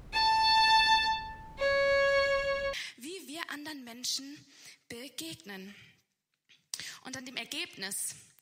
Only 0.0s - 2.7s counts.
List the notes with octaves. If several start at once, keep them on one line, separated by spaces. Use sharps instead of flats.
A5
C#5